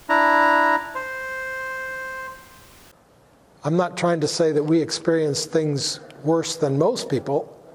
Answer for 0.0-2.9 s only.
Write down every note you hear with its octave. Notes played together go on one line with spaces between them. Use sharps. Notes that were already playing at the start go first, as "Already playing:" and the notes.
D4 E4 A#5
C5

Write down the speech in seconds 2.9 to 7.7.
I'm not trying to say that we experience things worse than most people